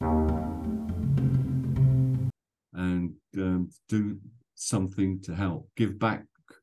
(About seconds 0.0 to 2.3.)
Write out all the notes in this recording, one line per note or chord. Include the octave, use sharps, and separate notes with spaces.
D#2
D#4
F2
A3
F2
C#3
F1
C3
C4
F1
C3
G#2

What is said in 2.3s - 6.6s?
and um, do something to help, give back